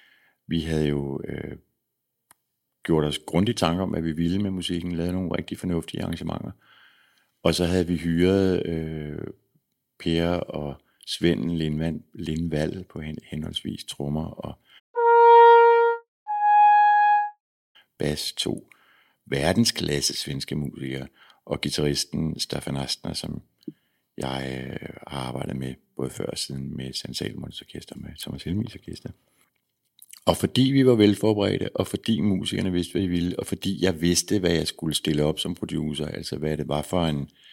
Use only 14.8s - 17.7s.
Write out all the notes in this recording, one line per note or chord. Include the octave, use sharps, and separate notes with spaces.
A#4
G#5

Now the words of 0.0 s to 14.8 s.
Vi havde jo øh, gjort os grundige tanker om, hvad vi ville med musikken, lavet nogle rigtig fornuftige arrangementer. Og så havde vi hyret øh, Per og Svend Lindvand, Lindvald på hen, henholdsvis trommer og